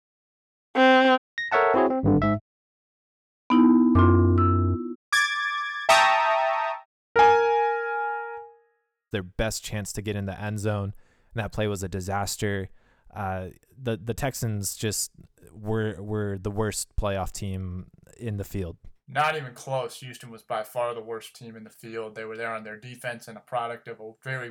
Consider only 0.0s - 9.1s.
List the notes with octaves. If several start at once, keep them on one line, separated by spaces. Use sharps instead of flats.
C4
A#6
A4 A#4 C#5 E5 F#5 A5
C4 E4 F#4 G#4 C#5
C4
G#1 G2 D3
G#2 E5
B3 D#4 E4
F#2 F4 C6 D6
E6
D6 G#6 A6
E5 G5 A5 A#5 C#6 D#6
A#4 G#5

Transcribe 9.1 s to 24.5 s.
their best chance to get in the end zone. And that play was a disaster. Uh, the the Texans just were were the worst playoff team in the field. Not even close. Houston was by far the worst team in the field. They were there on their defense and a product of a very